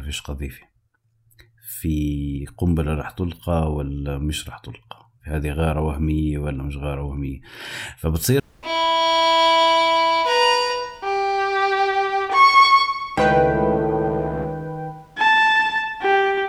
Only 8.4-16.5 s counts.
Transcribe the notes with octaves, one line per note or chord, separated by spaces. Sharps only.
E4
B4 A#5
G4
C#6
C#2 A2 D#3 B4 G5
A5
G4